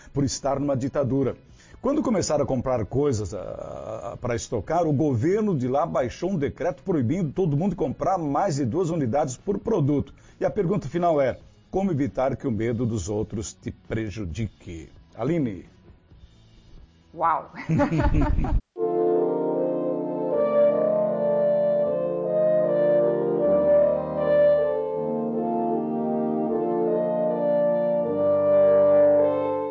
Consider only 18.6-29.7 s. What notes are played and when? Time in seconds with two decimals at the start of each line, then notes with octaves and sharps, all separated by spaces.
18.77 D3 F3 C4 D#4 F4 A4
19.16 G4 A#4
19.54 A4 C5
19.93 A4 C5
20.31 F2 D3 A3 D4 A#4 D5
20.70 C5 D#5
21.09 A#4 D5
21.86 D2 D3 F3 A4 C5
22.24 C5 D#5
22.63 A#4 D5
23.02 G4 A#4
23.40 D#2 D#3 G3 C4 A#4 D5
23.79 C5 D#5
24.17 A#4 D5
24.56 A4 C5
24.94 F2 D#3 A#3
25.33 F4 A4
25.72 D#4 G4
26.49 D3 F3 A#3 D4 F4 A4
26.87 C5 D#5
27.26 A#4 D5
28.03 G2 D3 G3 D4 A#4 D5
29.19 A4 C5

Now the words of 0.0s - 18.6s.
por estar numa ditadura. Quando começaram a comprar coisas para estocar, o governo de lá baixou um decreto proibindo todo mundo comprar mais de duas unidades por produto. E a pergunta final é: como evitar que o medo dos outros te prejudique? Aline. Uau!